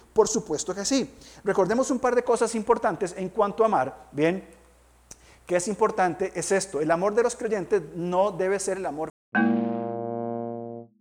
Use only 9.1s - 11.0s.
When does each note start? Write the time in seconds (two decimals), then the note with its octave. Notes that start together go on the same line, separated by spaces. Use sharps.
9.35 A#2 G#3 A#3 E4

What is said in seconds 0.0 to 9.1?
Por supuesto que sí. Recordemos un par de cosas importantes en cuanto a amar, bien, que es importante es esto, el amor de los creyentes no debe ser el amor